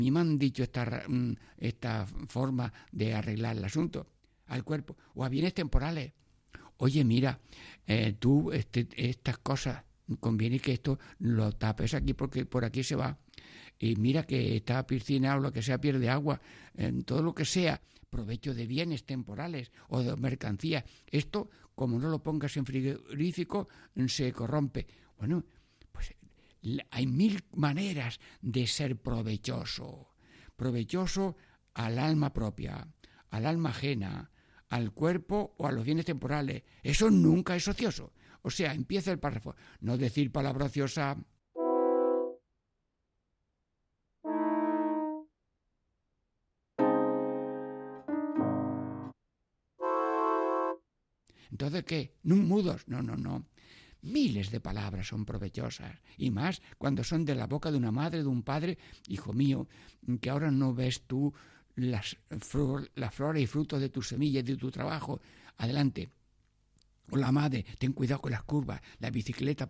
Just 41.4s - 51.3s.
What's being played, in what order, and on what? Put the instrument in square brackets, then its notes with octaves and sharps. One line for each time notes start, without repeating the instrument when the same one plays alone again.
[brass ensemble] C4 E4 F#4 B4
[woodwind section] A3 E4 [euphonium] D#4
[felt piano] C#3 G#3 C4 D#4 G5 A5
D4 D#4
G#1 C3 D#4
[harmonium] E4 F#4 A4 C5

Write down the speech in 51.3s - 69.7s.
Entonces, ¿qué? ¿No mudos? No, no, no. Miles de palabras son provechosas, y más cuando son de la boca de una madre, de un padre, hijo mío, que ahora no ves tú las, la flora y fruto de tu semilla y de tu trabajo. Adelante. O la madre, ten cuidado con las curvas, la bicicleta,